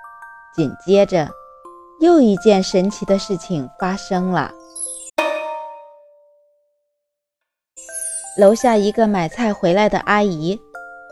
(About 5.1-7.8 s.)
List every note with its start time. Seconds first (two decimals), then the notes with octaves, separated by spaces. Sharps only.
5.18 D5 D#5 A#5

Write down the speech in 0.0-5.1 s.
紧接着，又一件神奇的事情发生了。